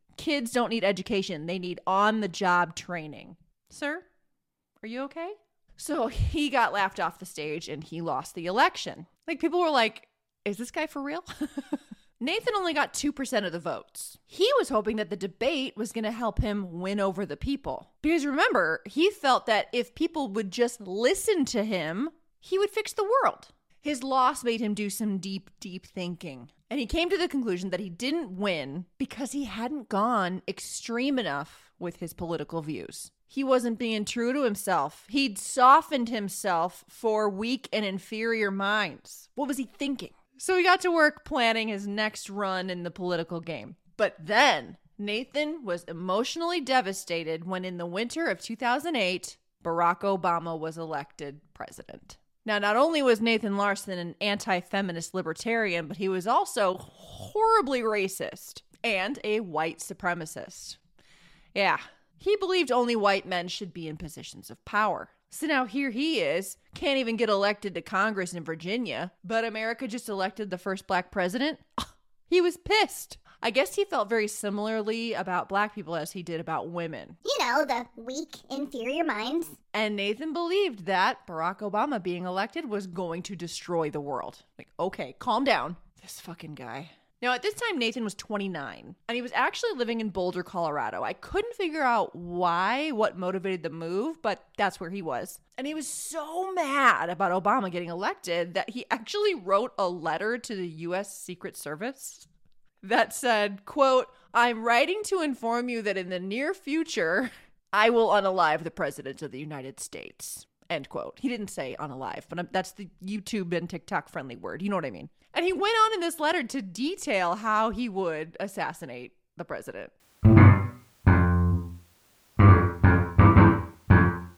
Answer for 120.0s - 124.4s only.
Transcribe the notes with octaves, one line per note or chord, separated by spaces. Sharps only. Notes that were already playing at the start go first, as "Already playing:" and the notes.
A2
G2 B2
F2
G2
F2
F2
E2 G2
E2 G2
F2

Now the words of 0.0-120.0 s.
Kids don't need education, they need on the job training. Sir, are you okay? So he got laughed off the stage and he lost the election. Like people were like, is this guy for real? Nathan only got 2% of the votes. He was hoping that the debate was going to help him win over the people. Because remember, he felt that if people would just listen to him, he would fix the world. His loss made him do some deep, deep thinking. And he came to the conclusion that he didn't win because he hadn't gone extreme enough with his political views. He wasn't being true to himself. He'd softened himself for weak and inferior minds. What was he thinking? So he got to work planning his next run in the political game. But then Nathan was emotionally devastated when, in the winter of 2008, Barack Obama was elected president. Now, not only was Nathan Larson an anti feminist libertarian, but he was also horribly racist and a white supremacist. Yeah, he believed only white men should be in positions of power. So now here he is, can't even get elected to Congress in Virginia, but America just elected the first black president. He was pissed. I guess he felt very similarly about black people as he did about women. You know, the weak, inferior minds. And Nathan believed that Barack Obama being elected was going to destroy the world. Like, okay, calm down. This fucking guy. Now, at this time, Nathan was 29, and he was actually living in Boulder, Colorado. I couldn't figure out why, what motivated the move, but that's where he was. And he was so mad about Obama getting elected that he actually wrote a letter to the U.S. Secret Service that said, quote, I'm writing to inform you that in the near future, I will unalive the President of the United States. End quote. He didn't say on unalive, but that's the YouTube and TikTok friendly word. You know what I mean? And he went on in this letter to detail how he would assassinate the president.